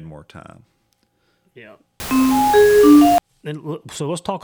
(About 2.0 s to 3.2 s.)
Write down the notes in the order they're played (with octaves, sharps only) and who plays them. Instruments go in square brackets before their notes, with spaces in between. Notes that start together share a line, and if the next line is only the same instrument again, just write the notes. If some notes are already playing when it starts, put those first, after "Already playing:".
[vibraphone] C4
G#5
G#4
D4
F5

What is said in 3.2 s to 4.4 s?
And so let's talk